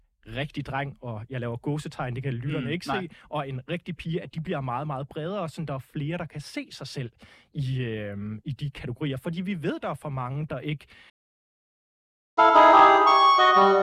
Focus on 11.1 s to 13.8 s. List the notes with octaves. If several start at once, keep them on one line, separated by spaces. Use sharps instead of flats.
E4 A4 F5
D#4 E4 G#4
G4 G#4
C#6
F#4 D#5
G3